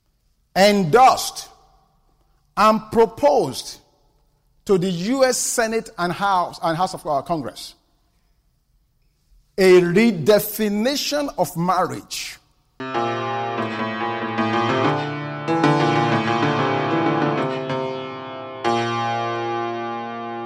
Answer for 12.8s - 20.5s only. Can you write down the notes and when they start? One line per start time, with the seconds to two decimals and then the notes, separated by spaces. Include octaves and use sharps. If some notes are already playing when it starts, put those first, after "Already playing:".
Already playing: C3
12.94 A#2
13.58 A2
13.79 A2
14.00 A#2
14.21 A2
14.38 A2
14.53 A#2
14.69 C3
14.84 D3
15.48 E3
15.64 D3
15.80 A#2
15.95 A#2
16.12 A2
16.27 A#2
16.43 D3
16.59 C3
16.91 E3
17.06 D3
17.22 D3
17.37 C3
17.69 C3
18.65 A#2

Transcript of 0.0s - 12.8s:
endorsed and proposed to the U.S. Senate and House and House of uh, Congress a redefinition of marriage